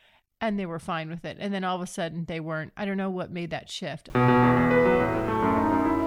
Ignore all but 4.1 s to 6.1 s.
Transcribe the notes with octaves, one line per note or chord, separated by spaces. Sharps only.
B2
B2
E2
E2
B4
F#3
A2
A2
A3
F#2
D#4
F#2
E4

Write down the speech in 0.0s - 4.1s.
and they were fine with it. And then all of a sudden they weren't. I don't know what made that shift.